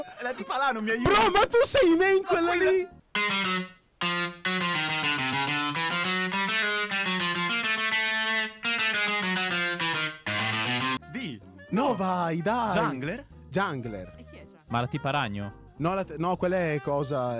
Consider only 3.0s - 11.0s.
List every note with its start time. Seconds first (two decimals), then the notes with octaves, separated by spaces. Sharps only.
3.16 G#3
3.31 G3
3.45 F#3
4.02 F3
4.46 F#3
4.61 F3
4.75 D#3
4.89 D#3
5.03 D3
5.19 C3
5.33 C#3
5.48 D3
5.76 E3
5.91 F3
6.05 F#3
6.33 G3
6.49 A3
6.62 G#3
6.91 G3
7.06 F#3
7.20 F3
7.36 F3
7.49 A#3
7.64 A3
7.78 A3
7.92 A3
8.65 A#3
8.79 A3
8.94 G#3
9.08 G#3
9.23 F#3
9.37 F#3
9.51 F3
9.81 E3
9.95 D#3
10.27 G#2
10.39 A2
10.53 A2
10.66 B2
10.82 C3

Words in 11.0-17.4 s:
Di. No, vai, dai. Jungler? Jungler. E chi è? Ma la tipa ragno? No, la- no, quella è cosa.